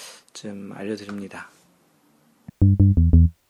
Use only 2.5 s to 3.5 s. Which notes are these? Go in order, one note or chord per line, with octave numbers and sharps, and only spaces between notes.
G2
G2
E2
E2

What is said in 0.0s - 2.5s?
좀 알려드립니다.